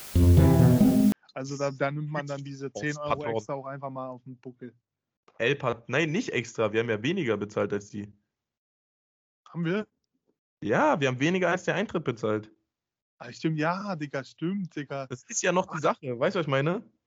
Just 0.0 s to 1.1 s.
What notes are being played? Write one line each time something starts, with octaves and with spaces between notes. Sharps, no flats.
F2
C3 E3
B2
G#3 C4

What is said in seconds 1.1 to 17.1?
Also da, da nimmt man dann diese 10 Euro extra auch einfach mal auf den Buckel. Elb hat, nein, nicht extra, wir haben ja weniger bezahlt als die. Haben wir? Ja, wir haben weniger als der Eintritt bezahlt. Ah, stimmt, ja, Digga, stimmt, Digga. Das ist ja noch die Sache, weißt du, was ich meine?